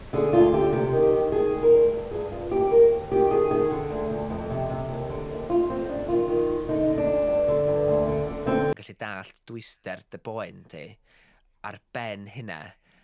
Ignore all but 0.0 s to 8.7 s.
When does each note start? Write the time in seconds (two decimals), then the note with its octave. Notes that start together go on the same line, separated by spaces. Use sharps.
0.13 D3 G#4
0.33 D2 F4
0.53 D3 G4
0.72 C3 G4
0.93 D#3
1.13 D#3
1.32 D#3 G#4
1.53 D2
1.63 A#4
1.73 D2
1.93 G2
2.11 G2 G#4
2.32 G2 F4
2.52 D#2 G4
2.71 D#2 A#4
2.91 D#2
3.12 D#3 G4
3.31 D#3 G#4
3.51 D#3 G#4
3.71 D3
3.90 D2
4.10 D2
4.30 F2
4.50 C3
4.69 C3
4.90 D#2
5.09 D3
5.30 D#2
5.49 F2 F4
5.69 F2 C4
5.89 F2 D4
6.08 D#3 F4
6.28 D#3
6.49 F2
6.69 D3 D#4
6.88 D3
6.98 D4
7.09 D2
7.27 G2
7.48 D3
7.68 G2
7.88 D2
8.08 D3
8.27 D3
8.46 D3 C4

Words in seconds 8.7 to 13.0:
yn gallu dall dwyster dy boen ti ar ben hynna